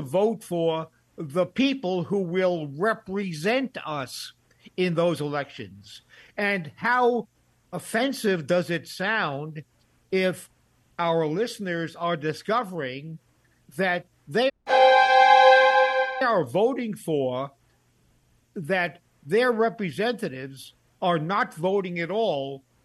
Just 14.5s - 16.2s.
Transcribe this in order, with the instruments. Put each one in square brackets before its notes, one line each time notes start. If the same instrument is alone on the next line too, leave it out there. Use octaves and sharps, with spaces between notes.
[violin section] C5 G5 G#5